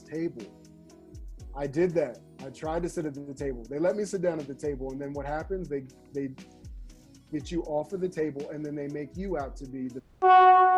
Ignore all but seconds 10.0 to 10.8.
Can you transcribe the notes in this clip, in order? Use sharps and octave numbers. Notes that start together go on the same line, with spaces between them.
F#4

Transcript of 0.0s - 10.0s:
table. I did that. I tried to sit at the table. They let me sit down at the table, and then what happens? They they get you off of the table, and then they make you out to be the